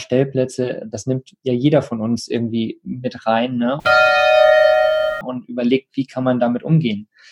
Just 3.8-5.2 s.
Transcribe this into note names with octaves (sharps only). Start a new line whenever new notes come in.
D5 D#5 F#5 F6